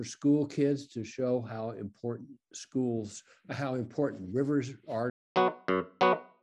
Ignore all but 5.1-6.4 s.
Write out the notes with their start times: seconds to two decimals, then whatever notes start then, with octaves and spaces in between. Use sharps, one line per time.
5.36 F#3 B3 F#4
5.68 F#2
6.01 F#3 B3 F#4